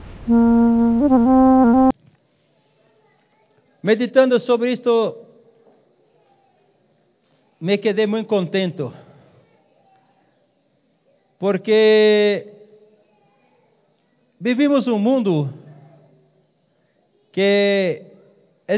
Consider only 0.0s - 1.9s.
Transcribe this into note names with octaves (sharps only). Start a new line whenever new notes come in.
A#3
D4
C4
A#3
C4
A#3
C4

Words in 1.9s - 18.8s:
Meditando sobre isto, me quedei muito contento, porque vivimos um mundo que é